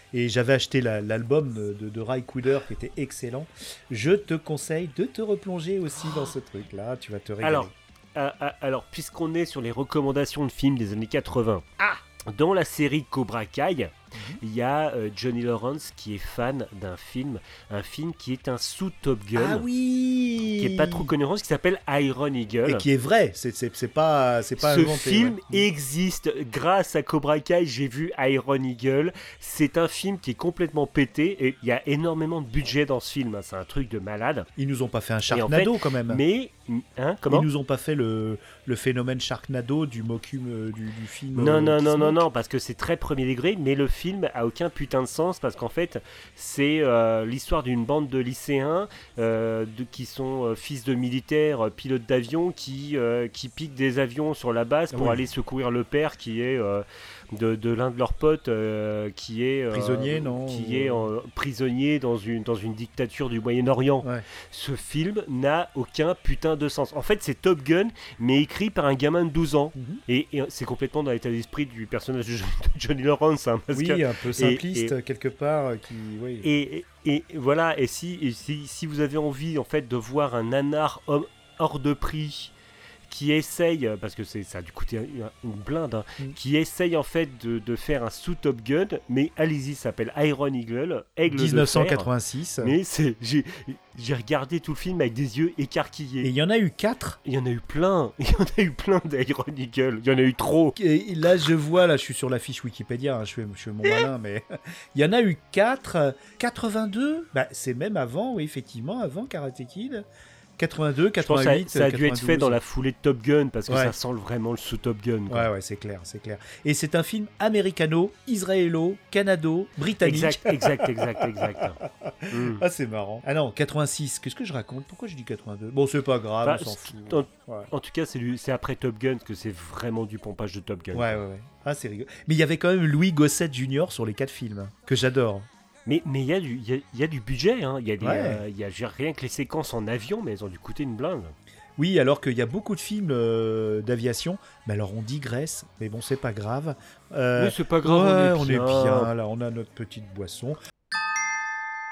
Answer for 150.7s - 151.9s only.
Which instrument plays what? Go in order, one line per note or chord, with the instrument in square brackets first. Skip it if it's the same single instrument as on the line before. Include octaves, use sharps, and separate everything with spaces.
[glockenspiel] A5 D#6 G6 A6
C7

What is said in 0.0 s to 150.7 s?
et j'avais acheté la- l'album de, de, de Ray Cooder qui était excellent. Je te conseille de te replonger aussi dans ce truc-là. Tu vas te régaler. Alors, ah, alors, puisqu'on est sur les recommandations de films des années 80, Ah dans la série Cobra Kai. Il y a euh, Johnny Lawrence qui est fan d'un film, un film qui est un sous Top Gun. ah oui, qui est pas trop connu en France, qui s'appelle Iron Eagle. Et qui est vrai, c'est pas, c'est pas Ce inventé, film ouais. existe grâce à Cobra Kai. J'ai vu Iron Eagle. C'est un film qui est complètement pété et il y a énormément de budget dans ce film. hein. C'est un truc de malade. Ils nous ont pas fait un en Sharknado quand même. Mais hein, comment Ils nous ont pas fait le, le phénomène Sharknado du mocume euh, du, du film. Non, euh, non, non, non, non, parce que c'est très premier degré, mais le film a aucun putain de sens parce qu'en fait, c'est euh, l'histoire d'une bande de lycéens euh, de- qui sont euh, fils de militaires, pilotes d'avion, qui, qui piquent des avions sur la base pour Oui. aller secourir le père qui est de, de l'un de leurs potes, euh, qui est euh, Prisonnier, non Qui est prisonnier dans une, dans une dictature du Moyen-Orient. Ouais. Ce film n'a aucun putain de sens. En fait, c'est Top Gun, mais écrit par un gamin de 12 ans. Mhm. Et, et c'est complètement dans l'état d'esprit du personnage de Jo- de Johnny Lawrence. hein, parce Oui, que- un peu simpliste quelque part. euh, Qui, oui. et, et- et voilà, et si, et si, si vous avez envie en fait de voir un nanar homme hors de prix qui essaye, parce que ça a dû coûter une, une blinde, hein, Mm. qui essaye en fait de, de faire un sous Top Gun, mais allez-y, ça s'appelle Iron Eagle, Aigle de fer. 1986. Mais c'est, j'ai, regardé tout le film avec des yeux écarquillés. Et il y en a eu quatre? Il y en a eu plein, il y en a eu plein d'Iron Eagle, il y en a eu trop. Et là, je vois, là, je suis sur la fiche Wikipédia, hein, je, fais mon malin, mais il y en a eu 4. 82 bah, C'est même avant, oui, effectivement, avant Karate Kid. 82, Je pense que ça, 88. ça a dû être 92. fait dans la foulée de Top Gun parce que Ouais. ça sent vraiment le sous Top Gun. quoi. Ouais, ouais, c'est clair, c'est clair. Et c'est un film américano, israélo, canado, britannique. Exact, exact, exact, exact. Mm. Ah, c'est marrant. Ah non, 86, qu'est-ce que je raconte? Pourquoi je dis 82 Bon, c'est pas grave, Bah, on s'en fout. en, Ouais. en tout cas, c'est après Top Gun que c'est vraiment du pompage de Top Gun. Ouais, ouais, ouais. Ah, c'est rigolo. Mais il y avait quand même Louis Gossett Jr. sur les quatre films, que j'adore. Mais mais il y, a du- y, a, y a du budget. hein. Y a des, Ouais. euh, il y a j'ai rien que les séquences en avion, mais elles ont dû coûter une blinde. Oui, alors qu'il y a beaucoup de films euh, d'aviation. Mais alors, on digresse, mais bon, c'est pas grave. Euh, mais c'est pas grave, ouais, on, est bien. Là, on a notre petite boisson.